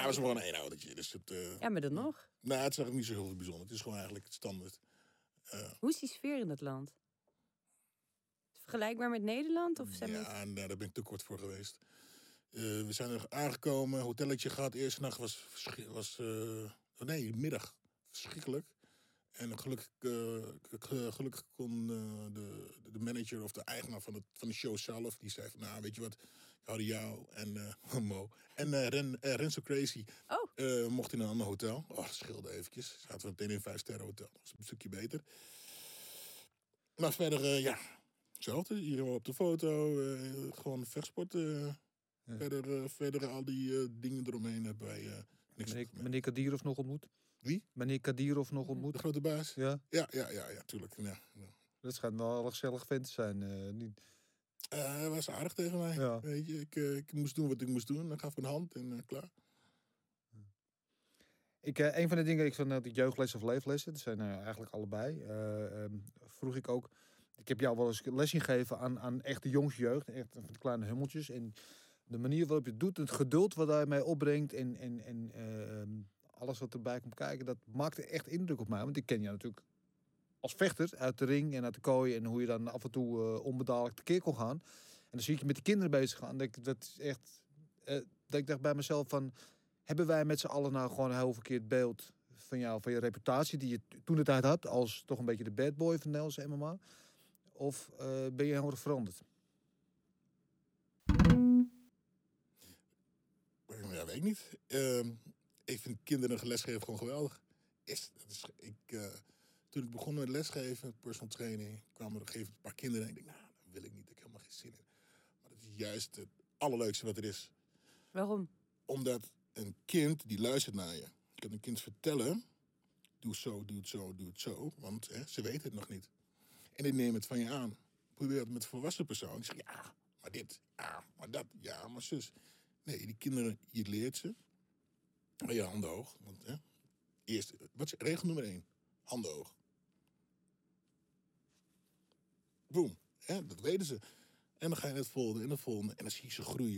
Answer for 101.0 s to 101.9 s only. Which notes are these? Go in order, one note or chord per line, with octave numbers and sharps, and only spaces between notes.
D4
E3
F#3
E3
B3